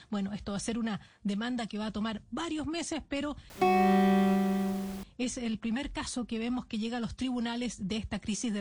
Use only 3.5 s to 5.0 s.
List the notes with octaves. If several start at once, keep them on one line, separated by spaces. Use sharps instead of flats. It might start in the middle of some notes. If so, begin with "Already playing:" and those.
G3 F#4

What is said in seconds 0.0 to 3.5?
Bueno, esto va a ser una demanda que va a tomar varios meses, pero